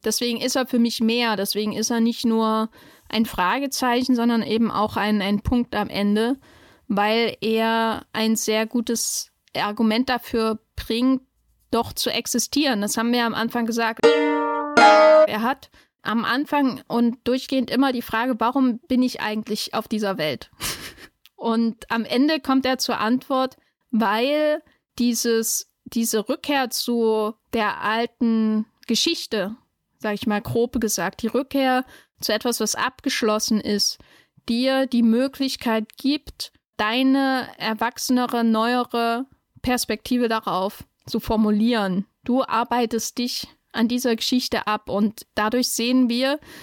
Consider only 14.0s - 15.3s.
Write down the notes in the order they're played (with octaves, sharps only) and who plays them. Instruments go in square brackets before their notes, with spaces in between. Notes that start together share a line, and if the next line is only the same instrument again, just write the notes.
[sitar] D4 [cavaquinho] A#4
[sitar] A3 B3 D#4 [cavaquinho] F5 G#5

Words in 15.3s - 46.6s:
Er hat am Anfang und durchgehend immer die Frage, warum bin ich eigentlich auf dieser Welt? Und am Ende kommt er zur Antwort, weil dieses, diese Rückkehr zu der alten Geschichte, sage ich mal grob gesagt, die Rückkehr zu etwas, was abgeschlossen ist, dir die Möglichkeit gibt, deine erwachsenere, neuere Perspektive darauf zu formulieren. Du arbeitest dich an dieser Geschichte ab und dadurch sehen wir